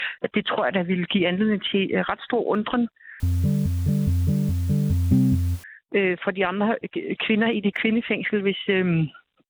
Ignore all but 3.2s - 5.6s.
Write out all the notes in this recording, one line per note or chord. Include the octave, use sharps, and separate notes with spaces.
F2
D3 G3
F2
D3 G3
F2
D3 G3
F2
D3 G3
F2
C3 G3 C4
F2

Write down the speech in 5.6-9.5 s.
øh, for de andre øh, kvinder i det kvindefængsel, hvis, øh,